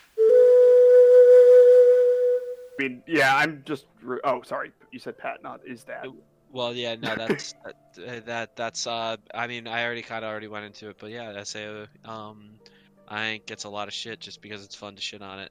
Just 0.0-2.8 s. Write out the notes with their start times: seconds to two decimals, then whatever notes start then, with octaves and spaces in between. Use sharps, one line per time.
0.18 A4
0.30 B4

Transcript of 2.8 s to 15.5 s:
mean, yeah, I'm just. Oh, sorry. You said Pat, not is that. Well, yeah, no, that's that, uh, that that's uh I mean, I already kind of already went into it, but yeah, Sao um I think gets a lot of shit just because it's fun to shit on it